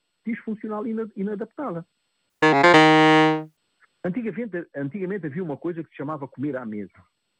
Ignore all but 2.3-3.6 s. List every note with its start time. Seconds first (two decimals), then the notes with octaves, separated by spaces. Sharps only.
2.42 D#3
2.53 C#3
2.63 F3
2.74 D#3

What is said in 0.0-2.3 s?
disfuncional e inadaptada.